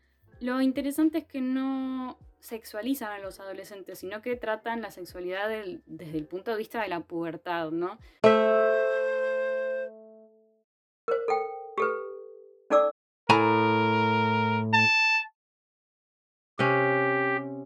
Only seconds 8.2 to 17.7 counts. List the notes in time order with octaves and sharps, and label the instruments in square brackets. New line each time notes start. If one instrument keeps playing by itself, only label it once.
[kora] A3 E5 [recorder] C5
[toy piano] A#4 C5
A4 G5
G4 A4 B4
C#4 D#4 A4 D5 D6 E6
[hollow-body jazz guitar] A2 G#5 A#5 [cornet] A#4
[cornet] A5
[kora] C3 C#4 [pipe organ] G4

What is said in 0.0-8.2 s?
lo interesante es que no sexualizan a los adolescentes, sino que tratan la sexualidad desde el punto de vista de la pubertad, ¿no?